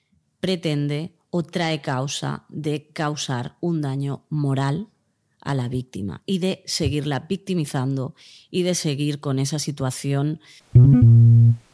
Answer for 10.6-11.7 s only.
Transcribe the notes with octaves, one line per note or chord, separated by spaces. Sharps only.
B2
C#3
B3
A#2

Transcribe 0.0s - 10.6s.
pretende o trae causa de causar un daño moral a la víctima y de seguirla victimizando y de seguir con esa situación